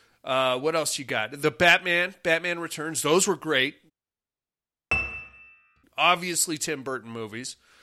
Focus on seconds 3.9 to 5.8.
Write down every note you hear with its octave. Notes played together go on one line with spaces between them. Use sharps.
E7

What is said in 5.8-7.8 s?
Obviously, Tim Burton movies.